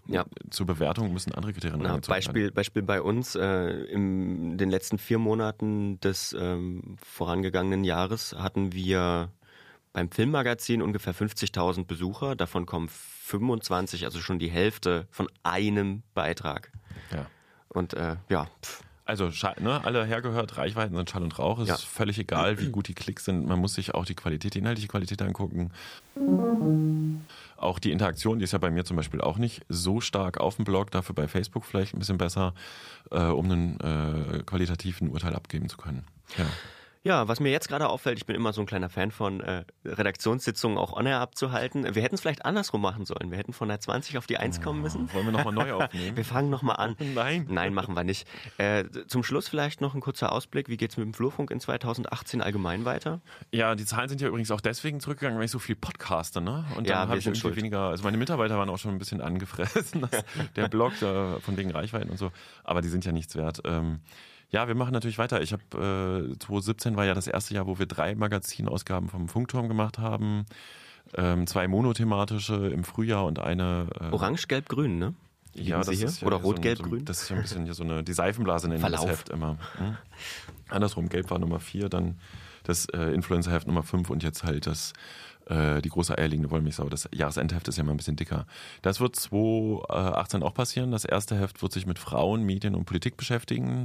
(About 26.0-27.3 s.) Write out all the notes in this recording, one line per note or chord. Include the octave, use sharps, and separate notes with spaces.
C#4
F#3
A#3
A3
D#3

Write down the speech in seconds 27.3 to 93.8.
Auch die Interaktion, die ist ja bei mir zum Beispiel auch nicht so stark auf dem Blog, dafür bei Facebook vielleicht ein bisschen besser, äh, um einen äh, qualitativen Urteil abgeben zu können. Ja. Ja, was mir jetzt gerade auffällt, ich bin immer so ein kleiner Fan von äh, Redaktionssitzungen auch on-air abzuhalten. Wir hätten es vielleicht andersrum machen sollen. Wir hätten von der 20 auf die 1 kommen müssen. Wollen wir nochmal neu aufnehmen? Wir fangen nochmal an. Nein. Nein, machen wir nicht. Äh, zum Schluss vielleicht noch ein kurzer Ausblick. Wie geht's mit dem Flurfunk in 2018 allgemein weiter? Ja, die Zahlen sind ja übrigens auch deswegen zurückgegangen, weil ich so viel podcaste, ne? Und Ja, dann habe ich irgendwie schuld. weniger, also meine Mitarbeiter waren auch schon ein bisschen angefressen, dass der Blog da, von wegen Reichweiten und so, aber die sind ja nichts wert. Ähm, ja, wir machen natürlich weiter. Ich habe äh, 2017 war ja das erste Jahr, wo wir drei Magazinausgaben vom Funkturm gemacht haben. Ähm, zwei monothematische im Frühjahr und eine äh, Orange, Gelb, Grün, ne? ja, Sie das ist ja Oder hier Rot, so? Das ist ja ein bisschen hier so eine, die Seifenblase nennen wir das Verlauf. Heft immer. Hm? Andersrum, Gelb war Nummer vier, dann das äh, Influencer-Heft Nummer fünf und jetzt halt das äh, die große eierlegende Wollmilchsau. Das Jahresendheft ist ja mal ein bisschen dicker. Das wird 2018 auch passieren. Das erste Heft wird sich mit Frauen, Medien und Politik beschäftigen.